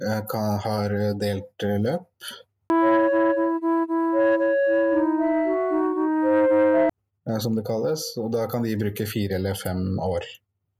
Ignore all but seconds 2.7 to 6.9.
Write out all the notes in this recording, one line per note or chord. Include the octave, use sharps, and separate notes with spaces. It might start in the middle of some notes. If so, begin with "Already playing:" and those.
Already playing: E4
C#5
E4
E4
E4
E4
C#5
C#5
E4
D#4
E5
F#4
D#4
D#4
C5
D#4
E5